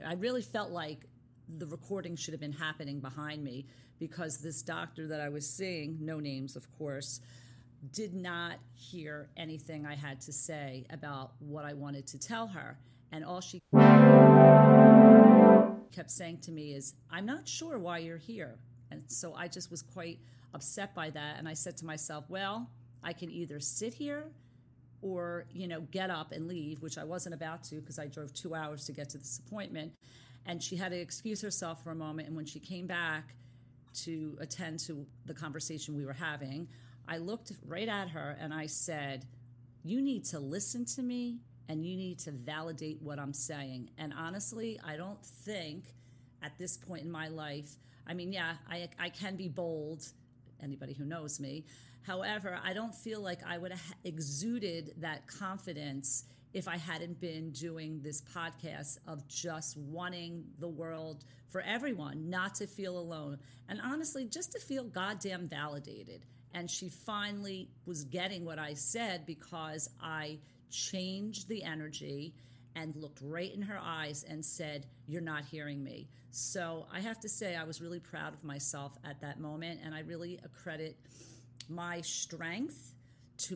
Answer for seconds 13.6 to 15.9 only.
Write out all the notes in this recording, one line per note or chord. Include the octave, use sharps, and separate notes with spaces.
D3 G3 A3 B3 C4